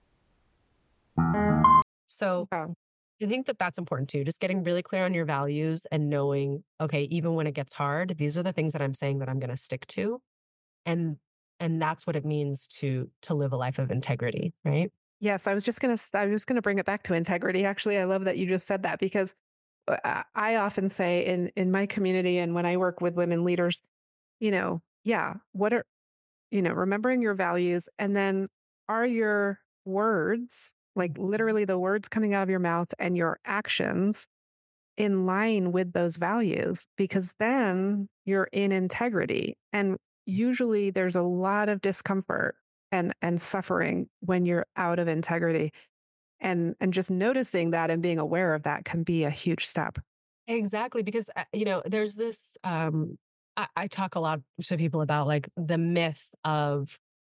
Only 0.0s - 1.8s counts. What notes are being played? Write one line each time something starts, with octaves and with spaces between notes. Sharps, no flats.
E2
G#3
D#2
C6